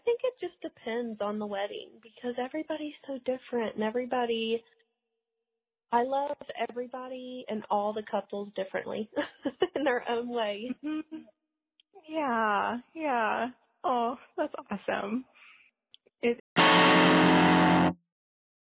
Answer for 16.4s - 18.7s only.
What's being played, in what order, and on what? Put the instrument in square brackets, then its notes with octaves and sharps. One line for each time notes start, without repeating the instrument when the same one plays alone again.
[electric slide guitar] F2 F#3 D#4 A4 C#5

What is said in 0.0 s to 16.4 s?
think it just depends on the wedding because everybody's so different and everybody I love everybody and all the couples differently in their own way. Yeah, yeah. Oh, that's awesome. It,